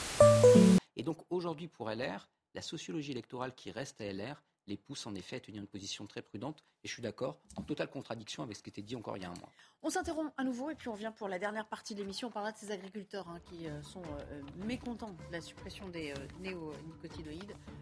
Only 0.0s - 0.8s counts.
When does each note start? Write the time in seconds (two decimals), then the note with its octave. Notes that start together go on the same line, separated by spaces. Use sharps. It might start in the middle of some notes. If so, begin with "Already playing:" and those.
0.20 A2 D5
0.44 B4
0.55 F#3 A3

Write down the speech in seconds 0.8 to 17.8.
Et donc aujourd'hui, pour LR, la sociologie électorale qui reste à LR, les pousse en effet à tenir une position très prudente. Et je suis d'accord, en totale contradiction avec ce qui était dit encore il y a un mois. On s'interrompt à nouveau et puis on revient pour la dernière partie de l'émission. On parlera de ces agriculteurs hein, qui euh, sont euh, mécontents de la suppression des euh, néonicotinoïdes